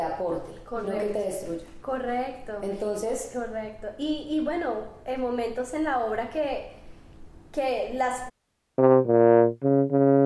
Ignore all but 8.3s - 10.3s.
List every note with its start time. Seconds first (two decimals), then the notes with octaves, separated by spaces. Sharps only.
8.78 C3
9.06 A#2
9.63 C#3
9.91 C#3